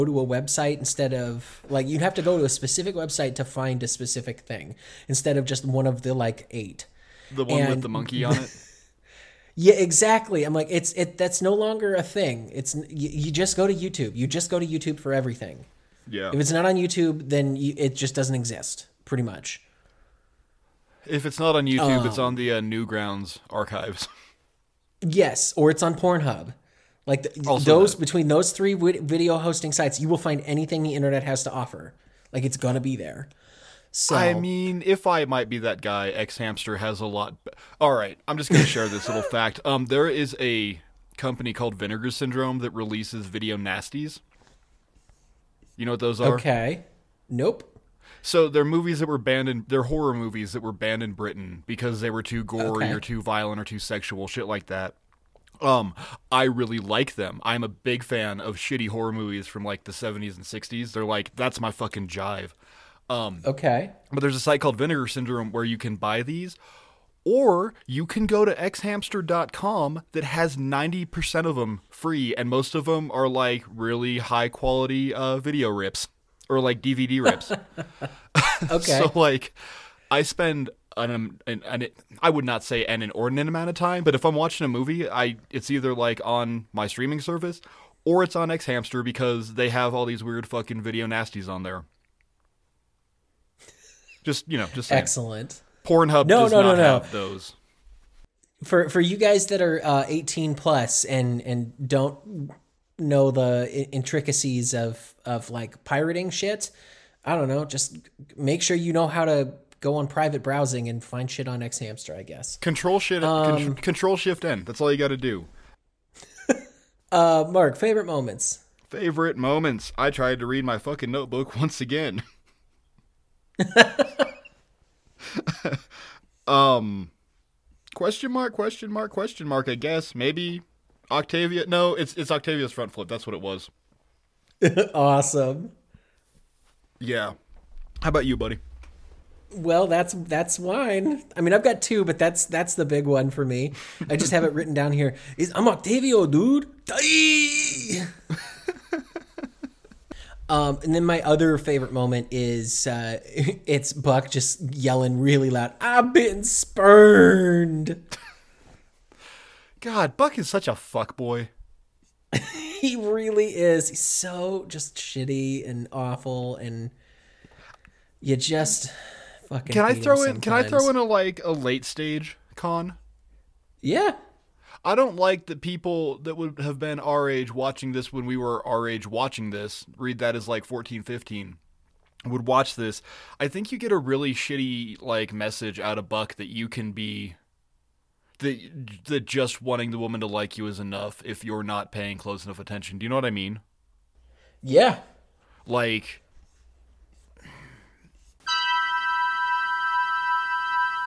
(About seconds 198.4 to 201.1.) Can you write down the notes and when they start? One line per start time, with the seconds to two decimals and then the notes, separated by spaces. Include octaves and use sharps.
198.46 B5 E6 G6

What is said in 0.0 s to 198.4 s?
to a website instead of like you'd have to go to a specific website to find a specific thing instead of just one of the like eight. The one with the monkey on it. Yeah, exactly. I'm like, it's it. That's no longer a thing. It's you, you just go to YouTube. You just go to YouTube for everything. Yeah. If it's not on YouTube, then you, it just doesn't exist. Pretty much. If it's not on YouTube, Um, it's on the uh, Newgrounds archives. Yes, or it's on Pornhub. Like the, those that. between those three video hosting sites, you will find anything the internet has to offer. Like it's gonna be there. So I mean, if I might be that guy, X Hamster has a lot. All right, I'm just gonna share this little fact. Um, there is a company called Vinegar Syndrome that releases video nasties. You know what those are? okay. Nope. So they're movies that were banned in. They're horror movies that were banned in Britain because they were too gory Okay. or too violent or too sexual, shit like that. Um, I really like them. I'm a big fan of shitty horror movies from like the 70s and 60s. They're like that's my fucking jive. Okay. But there's a site called Vinegar Syndrome where you can buy these, or you can go to xhamster.com that has 90% of them free, and most of them are like really high quality uh, video rips or like DVD rips. Okay. so like, I spend an, um, an, an I would not say an inordinate amount of time, but if I'm watching a movie, I it's either like on my streaming service or it's on xhamster because they have all these weird fucking video nasties on there. Just you know, just saying. Excellent. Pornhub No, does no, no, not no. have those. for for you guys that are uh, 18 plus and and don't know the intricacies of of like pirating shit i don't know just make sure you know how to go on private browsing and find shit on xhamster i guess Control shit. Um, con- control shift N. That's all you got to do. uh mark favorite moments Favorite moments. I tried to read my fucking notebook once again. um, question mark? Question mark? Question mark? I guess maybe Octavio. No, it's it's Octavio's front flip. That's what it was. awesome Yeah. How about you, buddy? well that's that's wine i mean i've got two but that's that's the big one for me i just have it written down here is i'm octavio dude! Um, and then my other favorite moment is uh, it's Buck just yelling really loud, "I've been spurned." God, Buck is such a fuck boy. He really is. He's so just shitty and awful, and you just fucking. Can I throw in? Can I throw in a like a late stage con? Yeah. I don't like that people that would have been our age watching this when we were our age watching this read that as like 14, 15. would watch this, I think you get a really shitty like message out of Buck that you can be that that just wanting the woman to like you is enough if you're not paying close enough attention. Do you know what I mean? Yeah. Like